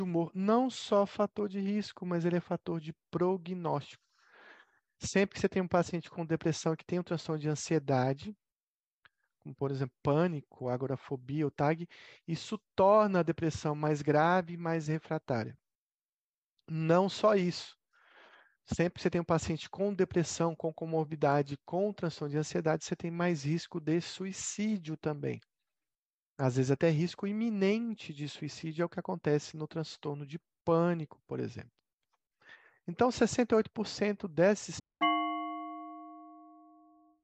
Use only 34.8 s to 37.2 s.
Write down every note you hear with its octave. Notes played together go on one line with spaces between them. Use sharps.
D#4 F5 C#6 C7 F#7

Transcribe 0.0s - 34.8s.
humor. Não só fator de risco, mas ele é fator de prognóstico. Sempre que você tem um paciente com depressão que tem um transtorno de ansiedade, como por exemplo pânico, agorafobia, o TAG, isso torna a depressão mais grave e mais refratária. Não só isso. Sempre que você tem um paciente com depressão, com comorbidade, com transtorno de ansiedade, você tem mais risco de suicídio também. Às vezes até risco iminente de suicídio é o que acontece no transtorno de pânico, por exemplo. Então, 68% desses